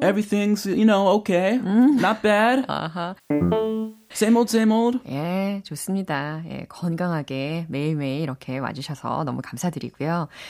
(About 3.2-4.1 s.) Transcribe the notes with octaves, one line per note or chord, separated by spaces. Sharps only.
D3
F2
A3